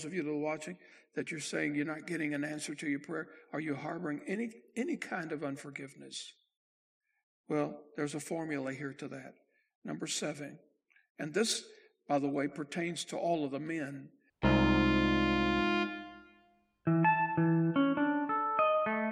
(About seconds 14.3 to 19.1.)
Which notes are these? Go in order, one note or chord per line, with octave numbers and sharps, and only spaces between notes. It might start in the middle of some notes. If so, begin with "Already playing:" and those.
C2 G#2 F4
E3
A5
E3
C#4
D4
A4
D#5
A3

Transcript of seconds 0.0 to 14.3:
of you that are watching, that you're saying you're not getting an answer to your prayer. Are you harboring any, any kind of unforgiveness? Well, there's a formula here to that. Number seven. And this, by the way, pertains to all of the men.